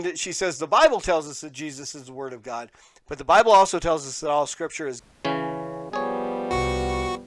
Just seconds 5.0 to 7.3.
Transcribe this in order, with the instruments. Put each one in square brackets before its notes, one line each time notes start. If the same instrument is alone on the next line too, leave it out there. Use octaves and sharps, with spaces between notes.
[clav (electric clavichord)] C#3 E3 C#4
[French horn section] F3 G3 B3 [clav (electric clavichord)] G#4 C#5
[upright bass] C2 C3 [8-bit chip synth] F#4 C#6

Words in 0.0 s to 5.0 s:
to she says the Bible tells us that Jesus is the word of God, but the Bible also tells us that all scripture is